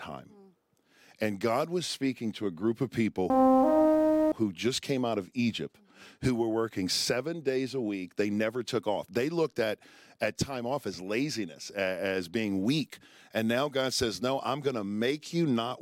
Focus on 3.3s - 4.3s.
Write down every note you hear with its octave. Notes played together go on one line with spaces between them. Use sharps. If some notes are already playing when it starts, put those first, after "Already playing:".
Already playing: C4
D#4